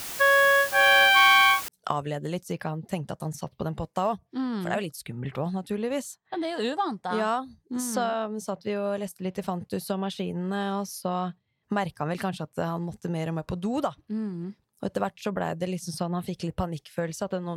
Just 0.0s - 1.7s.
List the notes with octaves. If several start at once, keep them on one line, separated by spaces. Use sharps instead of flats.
C#5
C#5 G5
C#6